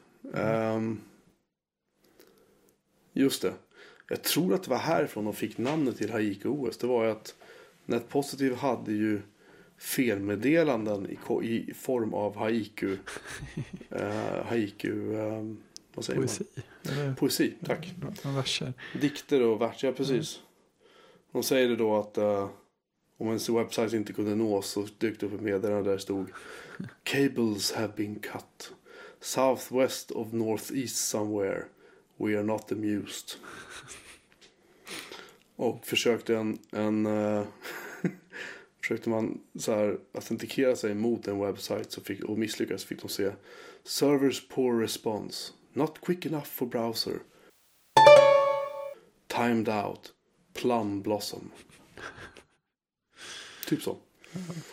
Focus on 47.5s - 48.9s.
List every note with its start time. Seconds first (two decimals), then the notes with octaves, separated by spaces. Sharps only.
47.97 A5
48.06 D5
48.16 C#5